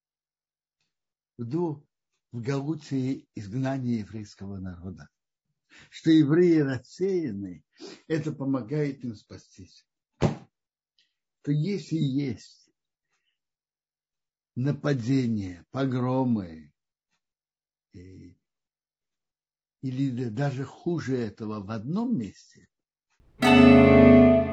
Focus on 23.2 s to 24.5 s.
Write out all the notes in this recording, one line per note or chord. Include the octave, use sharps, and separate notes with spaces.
F2 C#3 A3 B3 D4 E5 F#5 A5